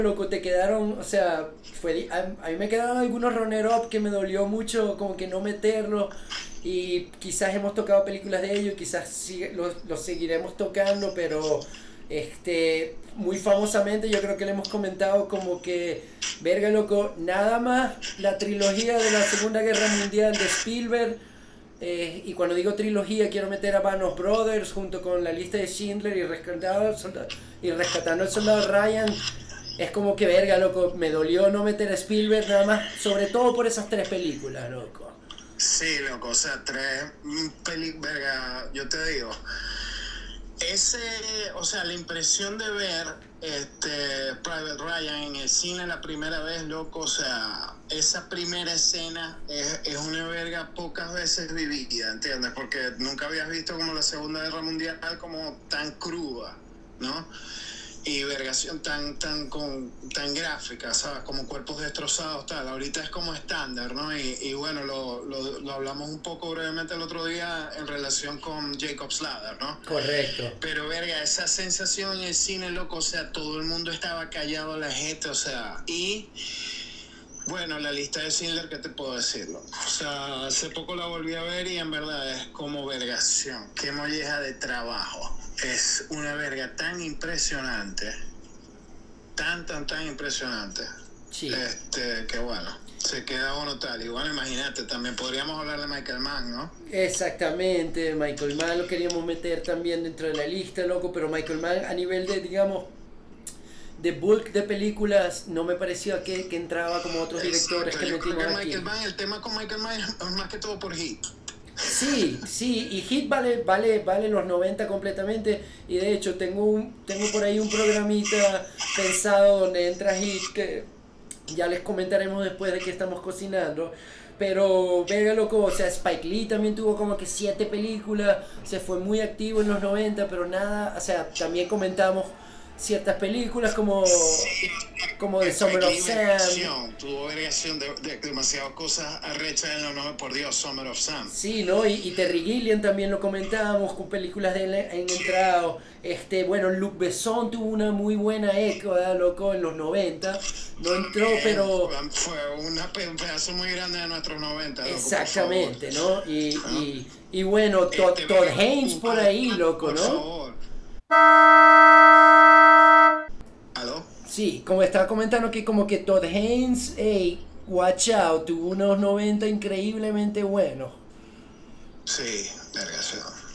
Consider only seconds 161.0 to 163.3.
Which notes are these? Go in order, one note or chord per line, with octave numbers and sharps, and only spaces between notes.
D#4 E5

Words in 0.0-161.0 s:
loco, te quedaron, o sea, fue, a, a mí me quedaron algunos runner-up que me dolió mucho como que no meterlo y quizás hemos tocado películas de ellos, quizás sigue- los, los seguiremos tocando, pero este, muy famosamente yo creo que le hemos comentado como que, verga, loco, nada más la trilogía de la Segunda Guerra Mundial de Spielberg. Eh, y cuando digo trilogía, quiero meter a Band of Brothers junto con la lista de Schindler y rescatando soldado, y rescatando al soldado Ryan. Es como que verga, loco. Me dolió no meter a Spielberg nada más, sobre todo por esas tres películas, loco. Sí, loco, o sea, tres mm, peli, verga, yo te digo. Ese, o sea, la impresión de ver este Private Ryan en el cine la primera vez, loco, o sea, esa primera escena es, es una verga pocas veces vivida, ¿entiendes? Porque nunca habías visto como la Segunda Guerra Mundial como tan cruda, ¿no? Y vergación tan tan con tan gráfica, ¿sabes? Como cuerpos destrozados, tal. Ahorita es como estándar, ¿no? Y, y bueno, lo, lo, lo hablamos un poco brevemente el otro día en relación con Jacob's Ladder, ¿no? Correcto. Pero verga, esa sensación en el cine, loco, o sea, todo el mundo estaba callado la gente, o sea, y bueno, la lista de Schindler, ¿qué te puedo decirlo? O sea, hace poco la volví a ver y en verdad es como vergación. Qué molleja de trabajo. Es una verga tan impresionante. Tan, tan, tan impresionante. Sí. Este, que bueno, se queda uno tal. Bueno, imagínate, también podríamos hablar de Michael Mann, ¿no? Exactamente, Michael Mann lo queríamos meter también dentro de la lista, loco, pero Michael Mann a nivel de, digamos, de bulk de películas no me pareció que, que entraba como otros directores que metimos aquí. Mann, el tema con Michael Mann es más que todo por hit. Sí, sí, y Hit vale, vale, vale los 90 completamente. Y de hecho tengo un, tengo por ahí un programita pensado donde entra Hit que ya les comentaremos después de que estamos cocinando. Pero venga loco, o sea, Spike Lee también tuvo como que siete películas, se fue muy activo en los 90, pero nada, o sea, también comentamos ciertas películas como, como The Summer of Sam. Tuvo variación de, de, demasiadas cosas arrechas en los por Dios, Summer of Sam. Sí, ¿no? Y, y, Terry Gilliam también lo comentábamos con películas de en entrado. Este, bueno, Luc Besson tuvo una muy buena eco, ¿verdad, loco? En los 90. No entró, pero... Fue una, un pedazo muy grande de nuestros 90. Loco, Exactamente, ¿no? Y, y, y, bueno, Todd, Todd Haynes por ahí, loco, por ¿no? Favor.